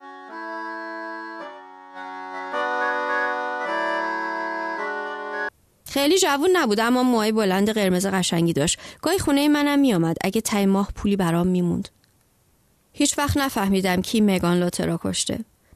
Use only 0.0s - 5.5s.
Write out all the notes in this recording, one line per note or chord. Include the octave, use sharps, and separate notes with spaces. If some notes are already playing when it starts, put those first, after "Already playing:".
Already playing: C#4 F#4
A3 E4
F#3 C#4 F#4 D5
F#5
E5
B3 D4 F#4 D5
C#5
C#5
E5
F#3 A3 E4 D5
G#3 D4 F#4 E5
D5
C#5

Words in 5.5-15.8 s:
خیلی جوون نبود اما موهای بلند قرمز قشنگی داشت. گاهی خونه منم میآمد. اگه تای ماه پولی برام میموند. هیچ وقت نفهمیدم کی مگان لاتر را کشته.